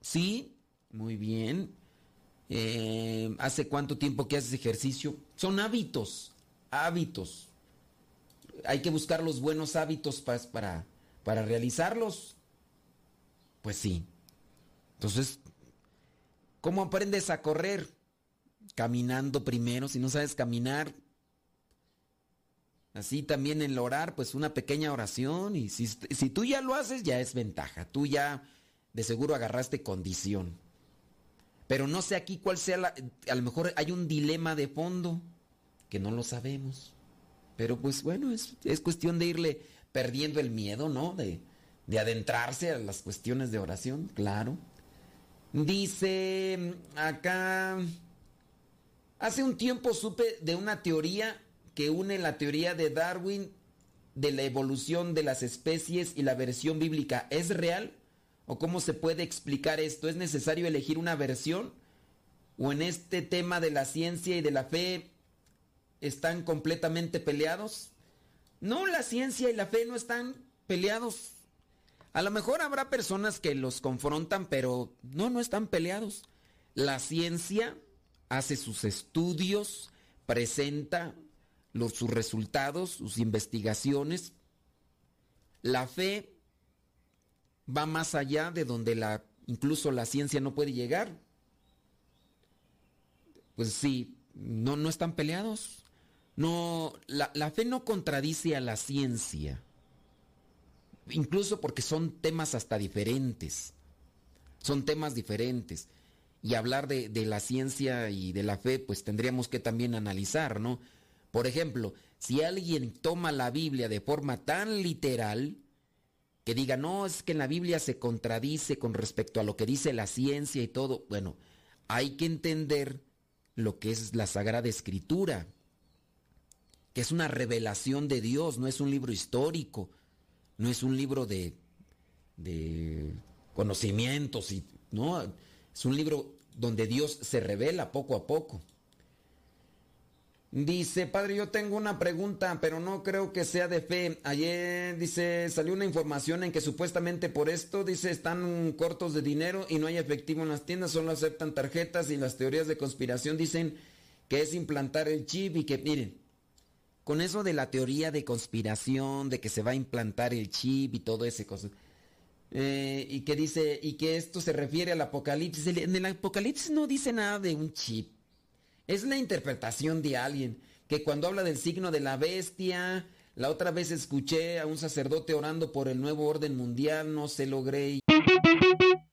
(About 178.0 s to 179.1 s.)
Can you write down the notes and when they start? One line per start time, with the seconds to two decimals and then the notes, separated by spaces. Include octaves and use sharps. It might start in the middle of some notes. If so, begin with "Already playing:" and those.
178.10 D#4
178.28 F#4
178.45 E4
178.62 F#4
178.81 F#4